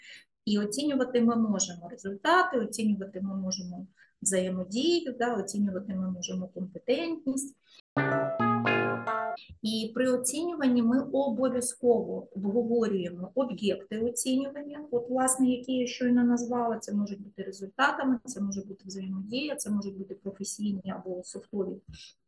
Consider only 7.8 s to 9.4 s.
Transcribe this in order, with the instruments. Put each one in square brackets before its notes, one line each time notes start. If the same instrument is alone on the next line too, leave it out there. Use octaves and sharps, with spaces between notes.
[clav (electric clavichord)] C2 D4 [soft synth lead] C#3
[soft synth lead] E5
[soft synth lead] A#2 [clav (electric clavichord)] G#4
[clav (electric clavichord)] G1 F4 G#5
[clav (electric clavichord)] A3 [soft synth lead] F5